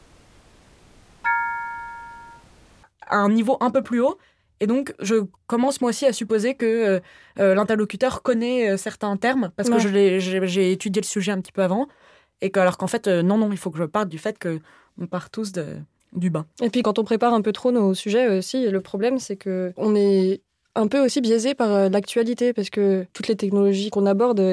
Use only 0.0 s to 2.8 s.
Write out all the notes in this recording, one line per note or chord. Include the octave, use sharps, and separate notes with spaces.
A#5 F6 G#6 A6 C#7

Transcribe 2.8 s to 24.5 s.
à un niveau un peu plus haut. Et donc, je commence moi aussi à supposer que euh, euh, l'interlocuteur connaît euh, certains termes, parce que Ouais. j'ai étudié le sujet un petit peu avant, et que, alors qu'en fait, euh, non, non, il faut que je parte du fait que on part tous de, du bas. Et puis quand on prépare un peu trop nos sujets aussi, le problème c'est que on est un peu aussi biaisé par euh, l'actualité parce que toutes les technologies qu'on aborde euh,